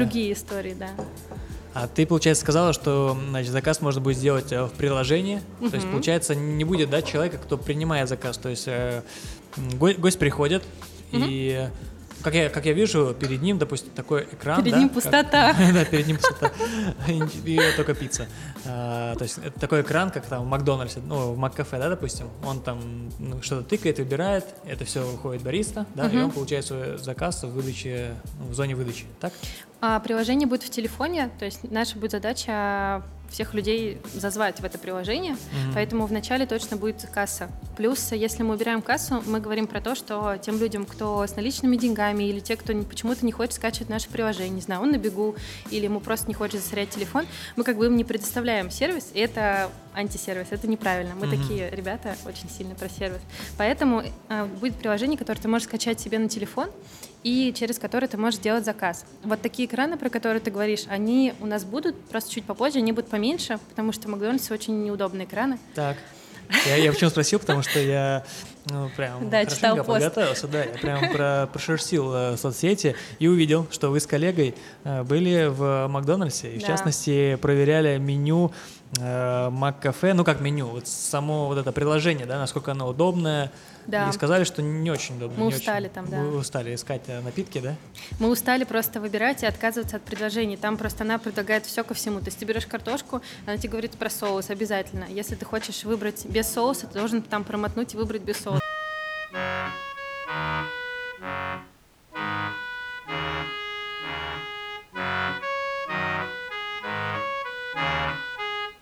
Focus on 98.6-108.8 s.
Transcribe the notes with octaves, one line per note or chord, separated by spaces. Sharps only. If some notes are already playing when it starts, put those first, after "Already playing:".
Already playing: D#5
F#2 C#3 C#5
C#5
C#5
D#2 D#3 B4
F#2 C#3
G#2 D#3 B4
D#2 C#3 G#4
D#2 C#3
F#2 C#3 B4
C#5
F#2 D#3 D#5
B4
G#4
G#2 D#3 B4
C#5
B4
D#2 C#3 G#4
B4
G#4